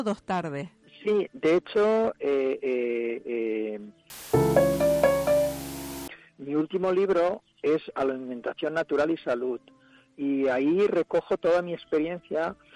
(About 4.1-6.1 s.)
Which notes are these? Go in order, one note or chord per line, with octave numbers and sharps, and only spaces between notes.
C#2 C#3 E3 A4
C#5
D5
C#5
D5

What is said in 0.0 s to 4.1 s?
Dos tardes. Sí, de hecho, eh, eh, eh,